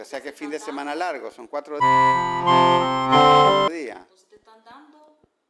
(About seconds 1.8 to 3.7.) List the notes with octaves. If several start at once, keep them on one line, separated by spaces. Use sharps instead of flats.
C3 B5
F3
C3 C6
C4
D3 C6
G3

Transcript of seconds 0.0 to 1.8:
sea que fin de semana largo, son cuatro